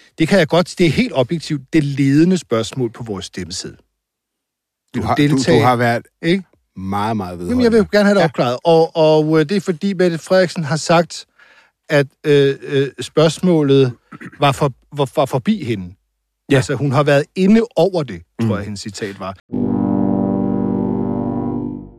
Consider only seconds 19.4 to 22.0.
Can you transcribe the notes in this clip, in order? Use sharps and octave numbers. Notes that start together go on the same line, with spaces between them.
G1 G2 A#2